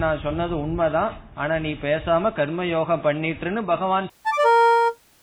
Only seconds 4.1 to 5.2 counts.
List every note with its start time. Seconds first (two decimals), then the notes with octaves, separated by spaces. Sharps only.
4.26 A5
4.32 D6
4.38 D5
4.44 A#4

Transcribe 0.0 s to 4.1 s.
நான் சொன்னது உண்மைதான். ஆனா நீ பேசாம கர்மயோகம் பண்ணிட்டுன்னு பகவான்